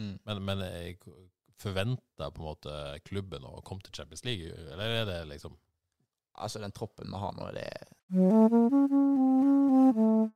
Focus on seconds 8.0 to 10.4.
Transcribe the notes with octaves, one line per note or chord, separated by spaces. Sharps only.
F#3
A3
A#3
C#4
C#4
C4
C#4
C4
A3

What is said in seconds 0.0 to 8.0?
men, men jeg forventer på en måte klubben å komme til Champions League, eller er det liksom Altså, den troppen vi har nå, det,